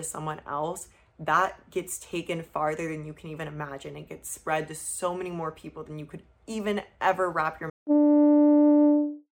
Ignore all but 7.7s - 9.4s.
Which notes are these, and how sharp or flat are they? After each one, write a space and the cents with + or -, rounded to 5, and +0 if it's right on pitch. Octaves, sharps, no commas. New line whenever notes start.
D4 +10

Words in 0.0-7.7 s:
someone else, that gets taken farther than you can even imagine. It gets spread to so many more people than you could even ever wrap your